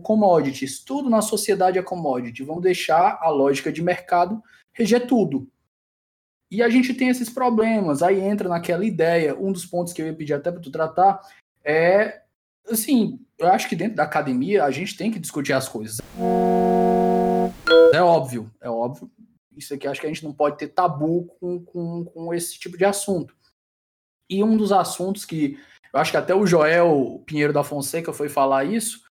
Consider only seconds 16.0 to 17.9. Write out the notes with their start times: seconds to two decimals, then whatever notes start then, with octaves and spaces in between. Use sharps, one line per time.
16.16 F#3 A#3
17.67 E4 B4 F6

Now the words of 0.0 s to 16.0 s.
commodities. Tudo na sociedade é commodity. Vamos deixar a lógica de mercado reger tudo. E a gente tem esses problemas, aí entra naquela ideia, um dos pontos que eu ia pedir até para tu tratar é, assim, eu acho que dentro da academia a gente tem que discutir as coisas,